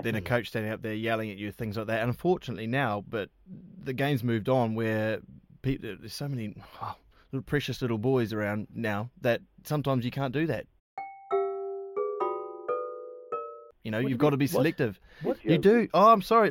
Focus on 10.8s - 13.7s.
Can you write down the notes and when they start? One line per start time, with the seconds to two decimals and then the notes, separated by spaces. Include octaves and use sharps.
10.98 G5
11.31 G4 F5 G5 E6
11.97 G#4 B4
12.20 F4 F#4 D5 G5 B5 D#6
12.68 A4 B4 D5
13.32 A#4 D5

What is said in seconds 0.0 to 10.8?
than a coach standing up there yelling at you, things like that. And unfortunately now, but the game's moved on where people, there's so many oh, little precious little boys around now that sometimes you can't do that.